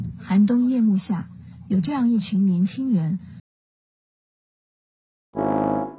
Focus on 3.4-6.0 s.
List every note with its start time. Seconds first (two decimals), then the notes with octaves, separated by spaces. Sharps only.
5.36 G#1 A#3 C#4 E4